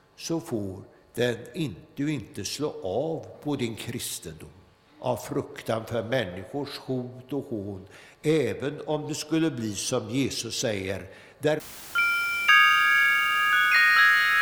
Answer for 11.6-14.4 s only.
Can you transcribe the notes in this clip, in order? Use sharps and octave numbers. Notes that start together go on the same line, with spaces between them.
F6 D7
D#6 G6 G#6 C#7 F7
F#6
D#6 A#6 C7 D#7
E6 G#6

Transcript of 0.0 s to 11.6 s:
så får den inte, du inte slå av på din kristendom av fruktan för människors hot och hån, även om det skulle bli som Jesus säger, där